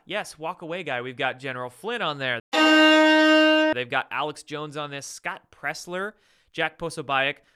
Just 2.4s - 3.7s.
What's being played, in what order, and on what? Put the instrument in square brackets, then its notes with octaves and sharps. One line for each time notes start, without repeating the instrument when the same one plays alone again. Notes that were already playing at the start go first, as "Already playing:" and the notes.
[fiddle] D#4